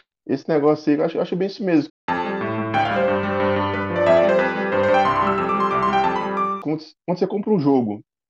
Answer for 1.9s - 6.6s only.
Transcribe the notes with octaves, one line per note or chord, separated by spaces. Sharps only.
F2 A5
G3
A2
A2
D2 G5
F5
G3
C5
G2
G3
G2
G2
G2 B4
F3
D5
F2 E5
D5
G3
C5
F2 B4
G3
G2 C5
C5
G2
G5
C2 C6
C6
G3 E6
F2 E6
D6
G3
C6
C2 D6
C6
G3
G5
F2 A5
B5
G3
D6